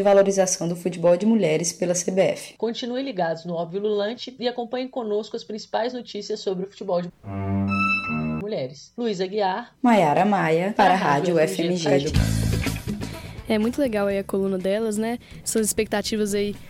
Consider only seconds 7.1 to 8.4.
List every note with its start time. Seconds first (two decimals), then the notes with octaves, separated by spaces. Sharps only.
7.26 G2
7.73 E6
8.10 D#2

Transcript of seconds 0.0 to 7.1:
valorização do futebol de mulheres pela CBF. Continue ligados no Óbvio Lulante e acompanhem conosco as principais notícias sobre o futebol de